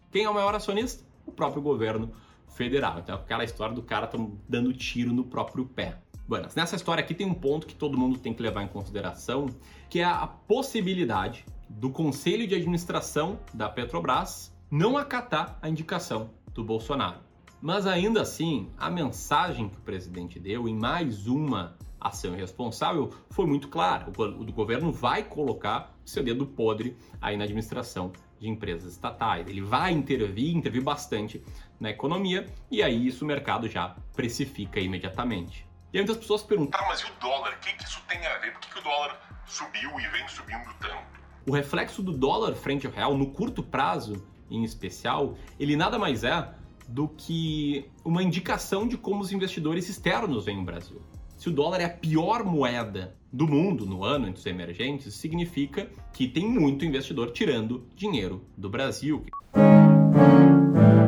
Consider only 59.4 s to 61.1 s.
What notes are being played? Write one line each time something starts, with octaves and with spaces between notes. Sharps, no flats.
D#3 G#3 C#4
D3 F3 A#3 C#4
A2 E3 G3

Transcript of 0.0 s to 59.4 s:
Quem é o maior acionista? O próprio governo federal. Então, aquela história do cara dando tiro no próprio pé. Bueno, nessa história aqui tem um ponto que todo mundo tem que levar em consideração, que é a possibilidade do Conselho de Administração da Petrobras não acatar a indicação do Bolsonaro. Mas ainda assim, a mensagem que o presidente deu em mais uma ação irresponsável foi muito clara. O governo vai colocar seu dedo podre aí na administração de empresas estatais. Ele vai intervir, intervir bastante na economia e aí isso o mercado já precifica imediatamente. E aí muitas pessoas perguntam: tá, mas e o dólar? O que, que isso tem a ver? Por que, que o dólar subiu e vem subindo tanto? O reflexo do dólar frente ao real, no curto prazo em especial, ele nada mais é do que uma indicação de como os investidores externos veem o Brasil. Se o dólar é a pior moeda do mundo no ano entre os emergentes, significa que tem muito investidor tirando dinheiro do Brasil,